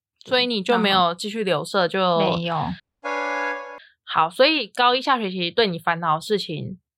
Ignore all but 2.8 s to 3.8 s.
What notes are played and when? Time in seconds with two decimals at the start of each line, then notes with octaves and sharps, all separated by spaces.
3.04 D4 B4 C#5 F5 G#5